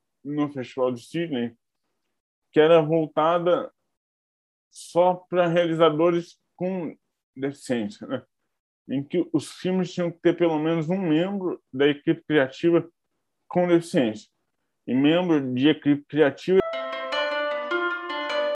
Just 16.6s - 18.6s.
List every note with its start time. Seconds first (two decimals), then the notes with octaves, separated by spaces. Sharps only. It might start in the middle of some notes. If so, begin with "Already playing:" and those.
Already playing: E5
16.73 C4
16.93 C4
17.12 D4 D5
17.31 D4
17.51 B3
17.71 F4
17.90 F4
18.10 D4
18.29 B3 D5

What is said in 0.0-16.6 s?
no Festival de Sydney que era voltada só para realizadores com deficiência, né? em que os filmes tinham que ter pelo menos um membro da equipe criativa com deficiência. E membro de equipe criativa